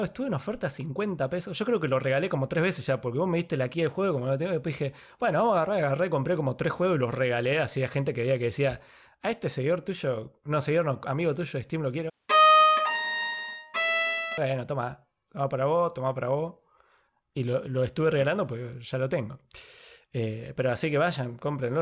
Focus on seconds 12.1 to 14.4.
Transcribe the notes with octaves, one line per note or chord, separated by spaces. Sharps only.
D#5
A#5
E5